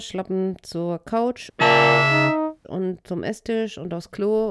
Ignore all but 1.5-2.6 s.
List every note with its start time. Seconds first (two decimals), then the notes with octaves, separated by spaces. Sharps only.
1.61 A#2 C#3 E5 A5
2.11 D#4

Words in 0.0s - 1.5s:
schlappen zur Couch